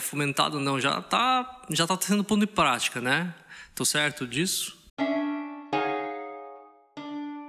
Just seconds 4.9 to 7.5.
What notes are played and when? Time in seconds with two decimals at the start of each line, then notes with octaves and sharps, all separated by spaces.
4.98 C#4 D4 E5
5.73 D#4 G#4 C#5 F5 F#5 G#5
6.97 D4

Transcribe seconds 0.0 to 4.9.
Fomentado não, já está já tá sendo pondo em prática, né? Tô certo disso?